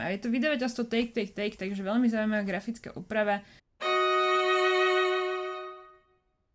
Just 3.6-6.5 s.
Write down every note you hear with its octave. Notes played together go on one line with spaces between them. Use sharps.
F#4 D#5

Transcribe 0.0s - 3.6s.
A je to vydavateľstvo Take, Take, Take, takže veľmi zaujímavá grafická úprava.